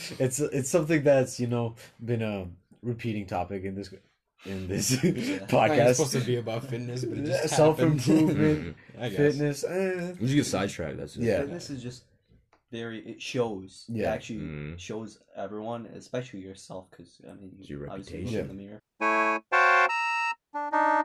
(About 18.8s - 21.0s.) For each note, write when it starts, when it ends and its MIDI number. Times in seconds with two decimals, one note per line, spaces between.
19.01 19.36 57
19.01 19.36 64
19.01 19.36 73
19.01 19.36 80
19.52 19.86 66
19.52 19.86 72
19.52 19.86 73
19.52 19.86 77
19.52 19.86 79
19.52 19.86 81
19.89 20.31 82
19.89 20.31 88
20.54 20.68 62
20.72 21.01 62
20.72 21.01 63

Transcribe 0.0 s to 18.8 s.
it's it's something that's you know been a repeating topic in this in this Not even podcast. supposed to be about fitness, but it just self improvement, I fitness. eh. You get sidetracked. That's it. Yeah. This is just very. It shows. It Yeah. actually Mm. shows everyone, especially yourself, because I mean, It's your reputation. look in the mirror.